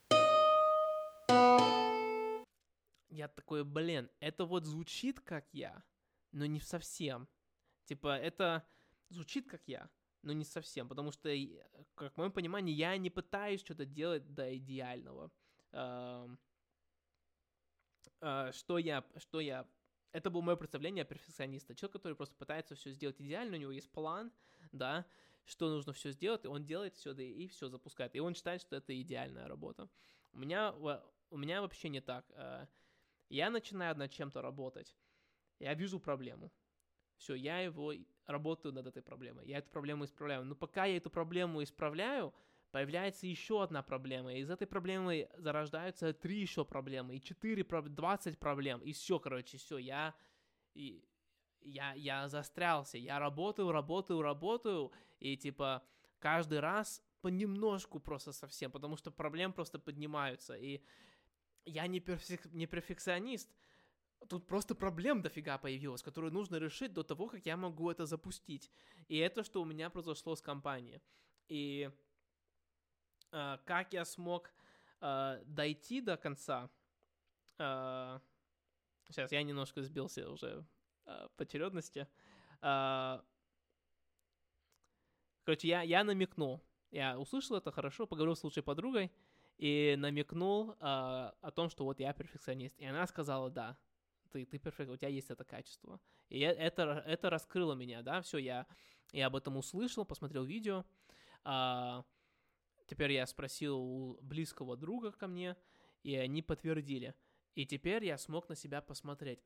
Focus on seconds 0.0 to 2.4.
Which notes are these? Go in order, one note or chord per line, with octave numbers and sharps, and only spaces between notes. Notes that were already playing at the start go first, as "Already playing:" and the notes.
D#5
B3
A4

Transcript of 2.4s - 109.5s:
я такой, блин, это вот звучит как я, но не совсем. Типа, это звучит как я, но не совсем, потому что, как в моем понимании, я не пытаюсь что-то делать до идеального. А, что я, что я это было мое представление о перфекциониста. Человек, который просто пытается все сделать идеально, у него есть план, да, что нужно все сделать, и он делает все, да и все запускает. И он считает, что это идеальная работа. У меня, у меня вообще не так. Э, я начинаю над чем-то работать, я вижу проблему. Все, я его работаю над этой проблемой. Я эту проблему исправляю. Но пока я эту проблему исправляю, появляется еще одна проблема, и из этой проблемы зарождаются три еще проблемы, и четыре, двадцать проблем, и все, короче, все, я, и, я, я застрялся, я работаю, работаю, работаю, и типа каждый раз понемножку просто совсем, потому что проблем просто поднимаются, и я не, перфек, не перфекционист, Тут просто проблем дофига появилось, которые нужно решить до того, как я могу это запустить. И это, что у меня произошло с компанией. И как я смог э, дойти до конца, э, Сейчас я немножко сбился уже э, по очередности. Э, короче, я, я намекнул. Я услышал это хорошо, поговорил с лучшей подругой и намекнул э, о том, что вот я перфекционист. И она сказала, да, ты, ты перфект, у тебя есть это качество. И я, это, это раскрыло меня, да, все, я, я об этом услышал, посмотрел видео. А, теперь я спросил у близкого друга ко мне, и они подтвердили. И теперь я смог на себя посмотреть.